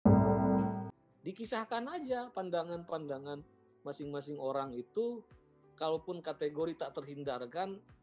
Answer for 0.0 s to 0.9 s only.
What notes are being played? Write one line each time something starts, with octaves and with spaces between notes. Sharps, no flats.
C2 A2